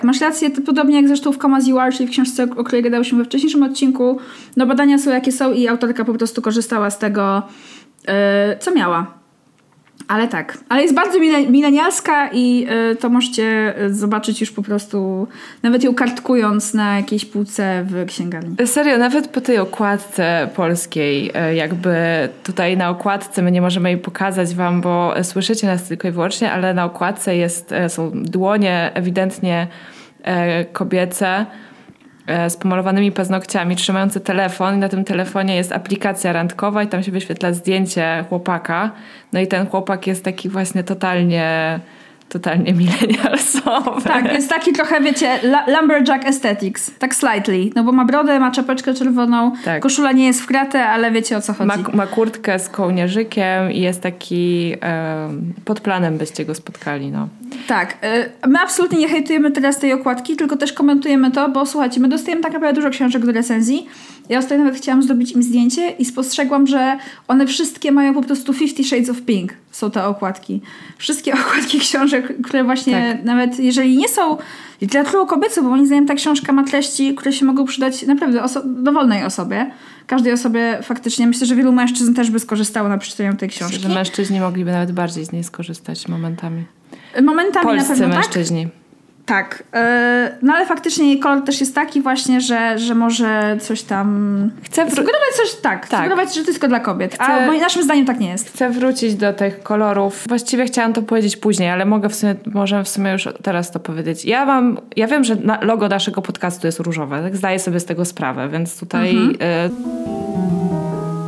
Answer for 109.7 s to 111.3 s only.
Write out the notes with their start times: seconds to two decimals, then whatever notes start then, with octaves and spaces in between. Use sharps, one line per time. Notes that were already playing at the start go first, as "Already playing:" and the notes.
Already playing: A#3 B3
109.84 E4
110.06 G3 A3
110.20 G#3
110.27 E4
110.35 F#3
110.49 F3 G3
110.60 F#3
110.71 E3 D#4
110.82 E3
110.92 G#4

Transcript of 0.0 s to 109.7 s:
masz rację, to podobnie jak zresztą w Come As You Are, czyli w książce, o której gadałyśmy we wcześniejszym odcinku, no badania są jakie są i autorka po prostu korzystała z tego, e, co miała. Ale tak, ale jest bardzo milenialska i y, to możecie y, zobaczyć już po prostu, nawet ją kartkując na jakiejś półce w księgarni. Serio, nawet po tej okładce polskiej, y, jakby tutaj na okładce, my nie możemy jej pokazać wam, bo słyszycie nas tylko i wyłącznie, ale na okładce jest, y, są dłonie ewidentnie y, kobiece, z pomalowanymi paznokciami, trzymający telefon i na tym telefonie jest aplikacja randkowa i tam się wyświetla zdjęcie chłopaka. No i ten chłopak jest taki właśnie totalnie totalnie milenialsowy. Tak, jest taki trochę, wiecie, lumberjack aesthetics. Tak slightly. No bo ma brodę, ma czapeczkę czerwoną, tak. koszula nie jest w kratę, ale wiecie o co chodzi. Ma, ma kurtkę z kołnierzykiem i jest taki um, pod planem byście go spotkali, no. Tak. Y, my absolutnie nie hejtujemy teraz tej okładki, tylko też komentujemy to, bo słuchajcie, my dostajemy tak naprawdę dużo książek do recenzji. Ja ostatnio nawet chciałam zrobić im zdjęcie i spostrzegłam, że one wszystkie mają po prostu Fifty Shades of Pink. Są te okładki. Wszystkie okładki książek, które właśnie tak. nawet jeżeli nie są literaturą kobiecą, bo moim zdaniem ta książka ma treści, które się mogą przydać naprawdę oso dowolnej osobie. Każdej osobie faktycznie. Myślę, że wielu mężczyzn też by skorzystało na przeczytaniu tej książki. Myślę, że mężczyźni mogliby nawet bardziej z niej skorzystać momentami. Momentami Polscy na pewno mężczyźni. Tak. Tak, e, no ale faktycznie kolor też jest taki właśnie, że, że może coś tam... Chcę sugerować coś, tak, tak. sugerować, że to tylko dla kobiet, chcę, a moim naszym zdaniem tak nie jest. Chcę wrócić do tych kolorów. Właściwie chciałam to powiedzieć później, ale mogę w sumie, może w sumie już teraz to powiedzieć. Ja mam, ja wiem, że logo naszego podcastu jest różowe, tak zdaję sobie z tego sprawę, więc tutaj mhm. E,